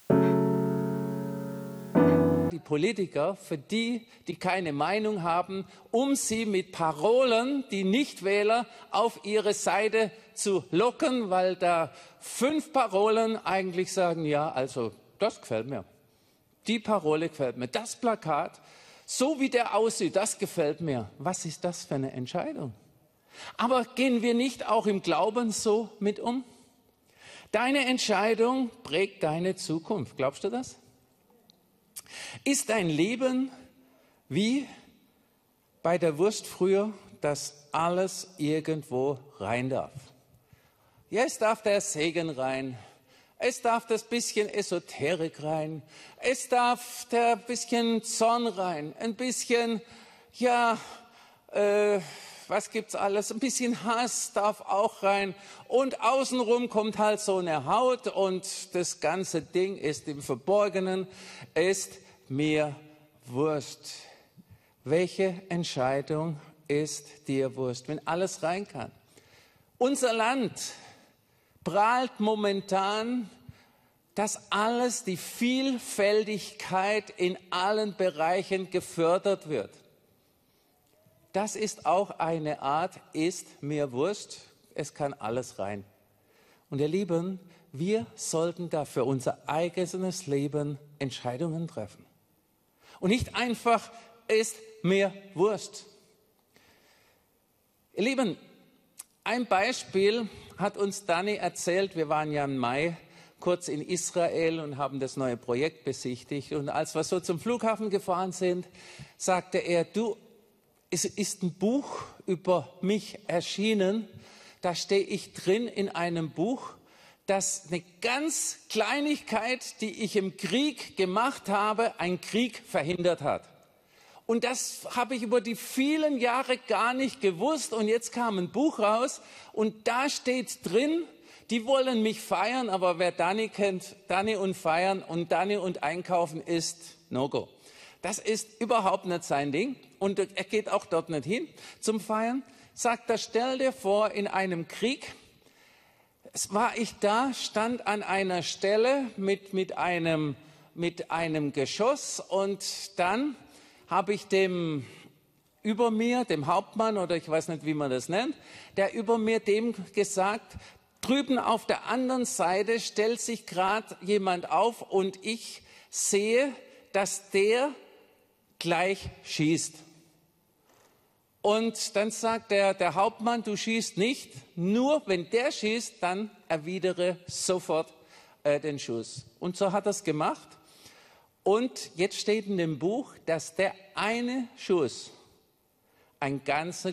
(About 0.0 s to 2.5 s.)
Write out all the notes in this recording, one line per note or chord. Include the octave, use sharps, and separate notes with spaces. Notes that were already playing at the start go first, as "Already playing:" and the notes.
C#3 F#3 A3
F#2 E3 B3 D4